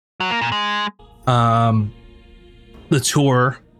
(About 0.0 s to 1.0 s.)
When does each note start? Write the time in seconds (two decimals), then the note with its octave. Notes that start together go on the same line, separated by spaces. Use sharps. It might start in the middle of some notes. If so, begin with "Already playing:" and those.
0.20 F#3
0.31 A#3
0.41 A#2
0.52 G#3